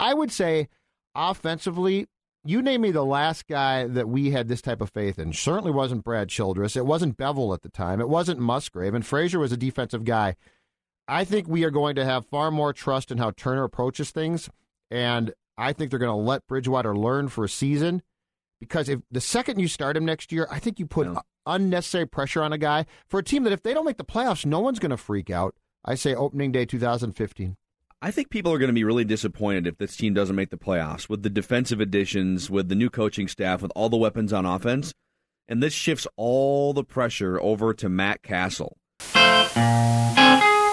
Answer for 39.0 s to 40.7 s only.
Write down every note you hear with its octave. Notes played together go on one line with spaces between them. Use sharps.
A3 F4 C5
A#2
D3 C4 G#5
G#4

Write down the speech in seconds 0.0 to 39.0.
I would say offensively, you name me the last guy that we had this type of faith in. Certainly wasn't Brad Childress. It wasn't Bevell at the time. It wasn't Musgrave. And Frazier was a defensive guy. I think we are going to have far more trust in how Turner approaches things. And I think they're going to let Bridgewater learn for a season because if the second you start him next year, I think you put unnecessary pressure on a guy for a team that if they don't make the playoffs, no one's going to freak out. I say opening day 2015. I think people are going to be really disappointed if this team doesn't make the playoffs with the defensive additions, with the new coaching staff, with all the weapons on offense. And this shifts all the pressure over to Matt Cassel